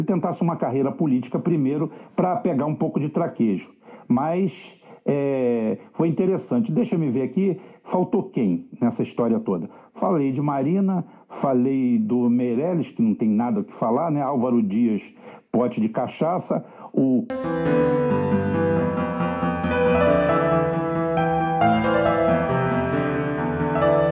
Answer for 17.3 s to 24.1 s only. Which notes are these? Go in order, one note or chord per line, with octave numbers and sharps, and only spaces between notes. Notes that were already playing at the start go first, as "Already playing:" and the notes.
Already playing: C4
E3
D3 B3
D3
G2
G2
E3
F2
F2
F2
F2
F2
B4
F2
E5
D5
D3
E3 E5
E3
E3
E3
E3 G5
E3
A2 F5
E3 C5
D5
E3 E5
F2
C3
F2
D3
D3
E2
D3
E5
E3 D5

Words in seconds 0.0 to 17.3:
ele tentasse uma carreira política primeiro para pegar um pouco de traquejo. Mas é, foi interessante. Deixa eu me ver aqui, faltou quem nessa história toda? Falei de Marina, falei do Meirelles, que não tem nada o que falar, né? Álvaro Dias, pote de cachaça, o